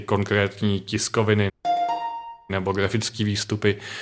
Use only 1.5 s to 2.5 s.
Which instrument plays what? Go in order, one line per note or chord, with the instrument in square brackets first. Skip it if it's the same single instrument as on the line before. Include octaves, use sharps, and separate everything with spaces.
[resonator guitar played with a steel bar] F5
F5
A#5